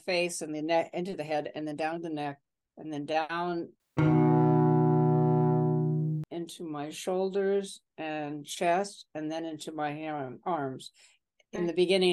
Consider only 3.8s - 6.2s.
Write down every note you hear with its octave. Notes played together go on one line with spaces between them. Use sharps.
B2 D#3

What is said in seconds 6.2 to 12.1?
into my shoulders and chest, and then into my arms. In the beginning,